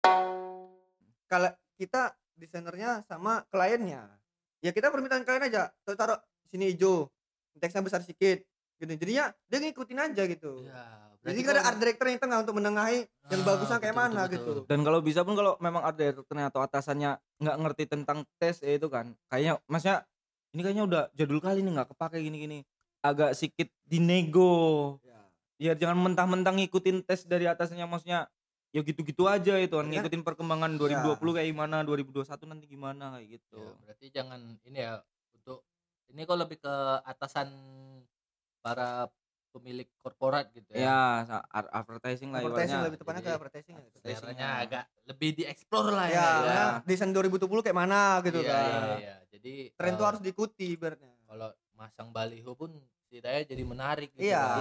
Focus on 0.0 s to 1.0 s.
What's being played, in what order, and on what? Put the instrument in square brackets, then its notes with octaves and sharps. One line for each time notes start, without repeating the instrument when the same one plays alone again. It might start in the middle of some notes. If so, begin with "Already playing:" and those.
[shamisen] F#3